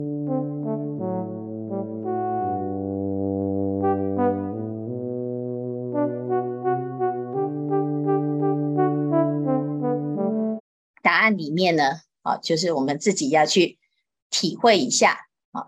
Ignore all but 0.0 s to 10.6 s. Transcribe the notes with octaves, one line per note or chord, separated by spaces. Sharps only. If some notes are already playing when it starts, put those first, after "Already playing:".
Already playing: D3
C4
A3
A2 F#3
G3
F#4
G2
G4
B3
A2
B2
D4
F#4
C3 F#4
B2 F#4
D3 G4
G4
G4
G4
F#4
E4
C4
B3
G3 A3